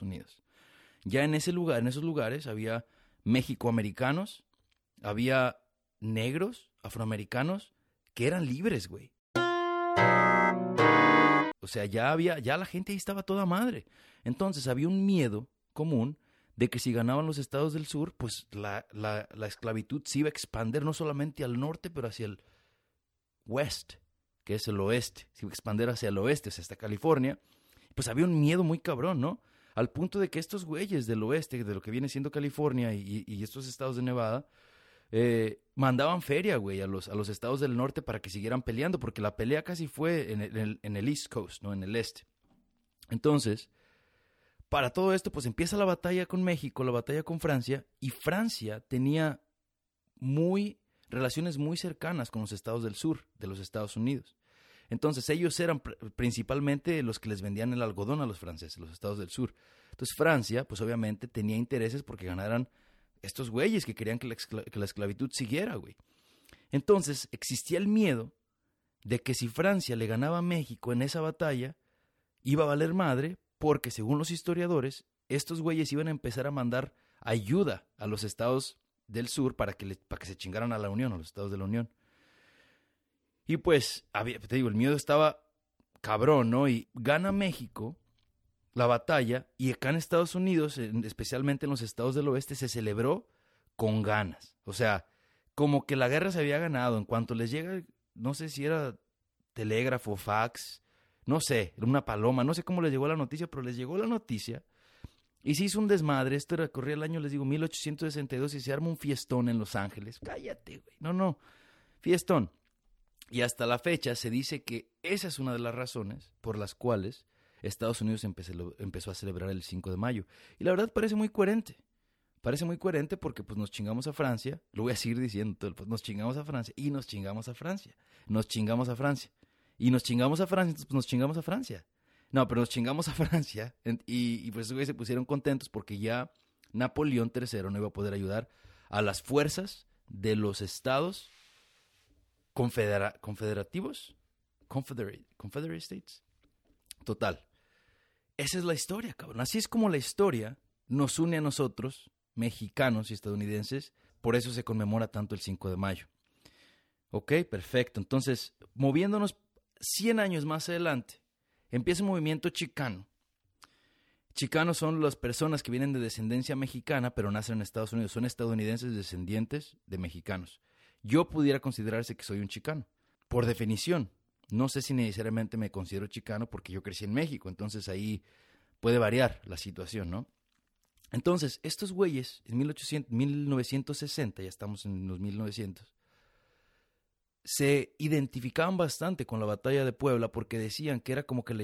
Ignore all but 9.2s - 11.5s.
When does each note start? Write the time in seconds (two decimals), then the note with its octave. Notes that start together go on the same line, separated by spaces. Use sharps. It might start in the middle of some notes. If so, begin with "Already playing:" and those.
9.36 F4
9.96 B2 F#3 G3 D#4 G#4 E5
10.78 A#2 D3 G3 D4 D#4 F#4 G#4 B4